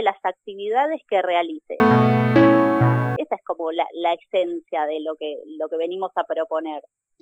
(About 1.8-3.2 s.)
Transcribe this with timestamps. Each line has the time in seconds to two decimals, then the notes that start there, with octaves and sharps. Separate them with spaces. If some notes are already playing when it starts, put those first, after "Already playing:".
Already playing: A3 B3
1.91 B2
2.36 C#4 E4
2.81 B2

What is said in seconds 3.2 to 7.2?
Esa es como la, la esencia de lo que, lo que venimos a proponer.